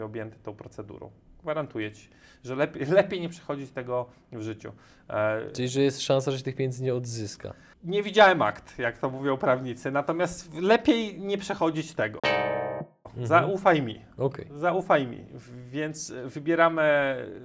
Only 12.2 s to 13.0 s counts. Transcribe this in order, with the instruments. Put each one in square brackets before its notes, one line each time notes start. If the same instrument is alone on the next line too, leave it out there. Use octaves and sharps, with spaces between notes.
[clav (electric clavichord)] C2 G#2 D#4 A4 D5